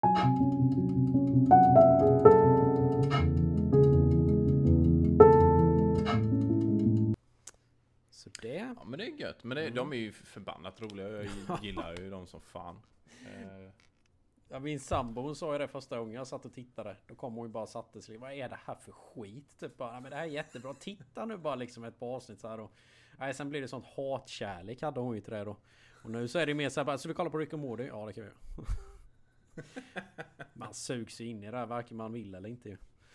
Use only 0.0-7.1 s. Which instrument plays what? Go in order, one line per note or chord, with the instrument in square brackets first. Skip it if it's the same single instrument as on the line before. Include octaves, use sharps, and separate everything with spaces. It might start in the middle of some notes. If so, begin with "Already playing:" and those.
[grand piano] F#3 G#5
C3
C#4
C3
F#3
C3
C#4
C3
F#3 F#5
C3
E5
C#4
G#4
C3
F#3 A4
C3
C#4
C3
C#3
E2
E3
G#3
C#3 G#4
E2
E3
G#3
C#3
E2
E3
G#3
C#3 A4
E2
E3
G#3
G#3
A2
C#4
E4
G#3
A2